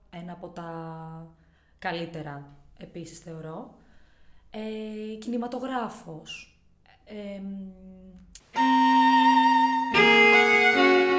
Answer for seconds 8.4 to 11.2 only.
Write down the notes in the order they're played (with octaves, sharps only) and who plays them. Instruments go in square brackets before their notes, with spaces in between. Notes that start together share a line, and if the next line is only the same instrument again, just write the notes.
[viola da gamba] C4 [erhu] A#5
[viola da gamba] A#3 G#4
[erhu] F#5
[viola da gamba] C#4 F#4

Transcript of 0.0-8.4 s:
ένα από τα καλύτερα επίσης θεωρώ. Ε, κινηματογράφος. Ε, μ,